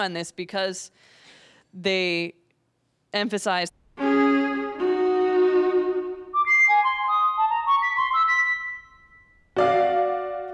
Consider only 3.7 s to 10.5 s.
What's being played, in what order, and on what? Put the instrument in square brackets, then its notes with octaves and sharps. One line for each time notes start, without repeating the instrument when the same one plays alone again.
[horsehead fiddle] C#4 G#4
D#4 F#4
[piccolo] D6
C7
G#5
C6
D#6
A5
A#5
C#6
B6
C6
E6
B6
[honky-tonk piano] F#4 D5 F5